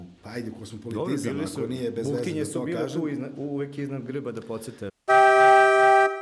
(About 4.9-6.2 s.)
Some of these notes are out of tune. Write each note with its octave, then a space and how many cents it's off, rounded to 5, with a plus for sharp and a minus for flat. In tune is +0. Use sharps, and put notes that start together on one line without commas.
G4 -5 E5 -45 G5 +0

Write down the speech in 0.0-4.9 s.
pa ajde, kosmopolitizam, Dobro, ako nije bez veze da to kažem. su bile uvek iznad grba da podsete.